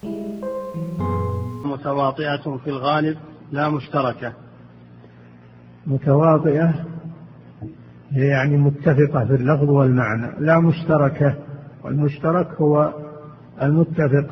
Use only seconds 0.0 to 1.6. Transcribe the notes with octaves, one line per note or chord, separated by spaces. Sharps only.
G3 G#3 E4
C5
E3 F#3
F#2 A#2 B3 G#4 C6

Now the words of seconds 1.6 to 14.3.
متواطئة في الغالب لا مشتركة. متواطئة يعني متفقة في اللفظ والمعنى لا مشتركة. والمشترك هو المتفق